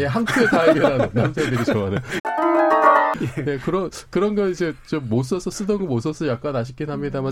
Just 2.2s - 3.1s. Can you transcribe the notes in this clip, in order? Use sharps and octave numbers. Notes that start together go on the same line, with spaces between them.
F5 F#5 A5
D#4 E4
D#5 G5 G#5
A3 A#5 D#6 E6
D4 A#4 C#5 D#5
A5 B5 C6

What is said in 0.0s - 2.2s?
예, 한 큐에 다 해결하는 남자들이 좋아하는